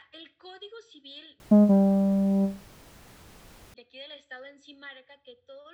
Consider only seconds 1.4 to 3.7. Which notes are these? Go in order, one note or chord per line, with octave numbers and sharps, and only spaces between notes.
G#3
G3